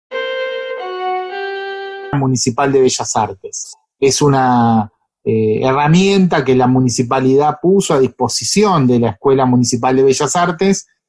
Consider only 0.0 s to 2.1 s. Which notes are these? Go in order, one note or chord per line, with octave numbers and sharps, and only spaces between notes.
A#4 C5
F#4 F#5
G4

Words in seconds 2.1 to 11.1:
Municipal de Bellas Artes. Es una eh, herramienta que la municipalidad puso a disposición de la Escuela Municipal de Bellas Artes